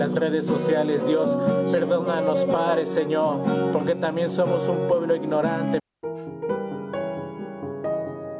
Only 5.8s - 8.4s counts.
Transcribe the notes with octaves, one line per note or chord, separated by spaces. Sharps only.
E3 A#4
C#3
A#4
G3 B4
C#3
E3 C#5
C#3
G3
C#3
E3 D#5
C#3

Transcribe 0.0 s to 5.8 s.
las redes sociales, Dios. Perdónanos, Padre Señor, porque también somos un pueblo ignorante,